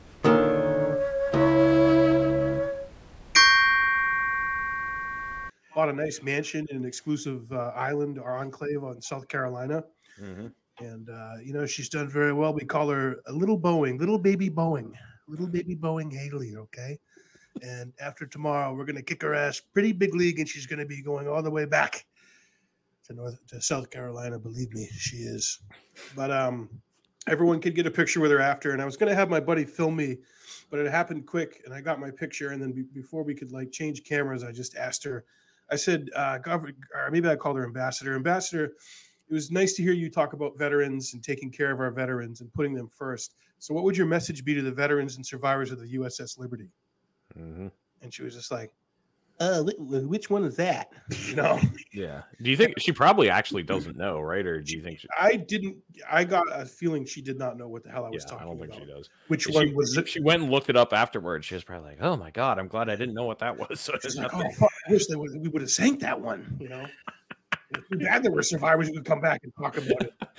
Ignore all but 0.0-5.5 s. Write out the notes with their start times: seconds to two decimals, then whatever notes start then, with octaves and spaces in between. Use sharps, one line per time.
0.24 A#2 D3 D#3 C#5
1.34 C#2 E4
3.35 C#6 G6 A#6 C7 D7